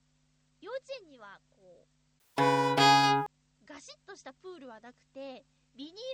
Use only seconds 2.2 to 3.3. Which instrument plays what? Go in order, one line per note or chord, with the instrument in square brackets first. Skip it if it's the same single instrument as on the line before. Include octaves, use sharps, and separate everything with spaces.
[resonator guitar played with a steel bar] C#3 [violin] B4
[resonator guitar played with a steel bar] C#3 [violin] G#4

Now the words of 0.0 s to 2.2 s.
幼稚園にはこ